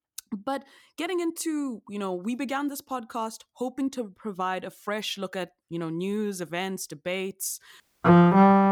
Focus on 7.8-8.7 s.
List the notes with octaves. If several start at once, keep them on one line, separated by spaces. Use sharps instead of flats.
F3
G3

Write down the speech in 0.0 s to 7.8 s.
But getting into, you know, we began this podcast hoping to provide a fresh look at, you know, news, events, debates